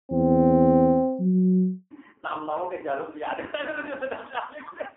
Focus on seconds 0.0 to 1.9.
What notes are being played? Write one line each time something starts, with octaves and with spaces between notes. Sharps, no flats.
E2 C4
F#3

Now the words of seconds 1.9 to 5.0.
Nak mau ke jalur dia.